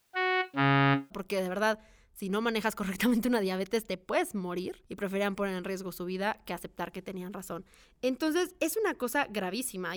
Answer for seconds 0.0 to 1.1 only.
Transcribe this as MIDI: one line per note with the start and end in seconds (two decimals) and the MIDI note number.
0.15 0.40 66
0.56 0.93 49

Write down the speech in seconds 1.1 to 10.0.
porque de verdad si no manejas correctamente una diabetes te puedes morir y preferían poner en riesgo su vida que aceptar que tenían razón. Entonces es una cosa gravísima